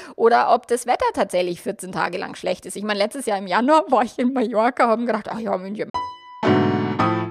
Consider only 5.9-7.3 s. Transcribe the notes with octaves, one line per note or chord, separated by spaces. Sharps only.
B5
G#2 B2 D3 F#3 A3
A2 F3 A3 E4 D#6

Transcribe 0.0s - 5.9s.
Oder ob das Wetter tatsächlich 14 Tage lang schlecht ist. Ich meine, letztes Jahr im Januar war ich in Mallorca, haben gedacht, ach ja, in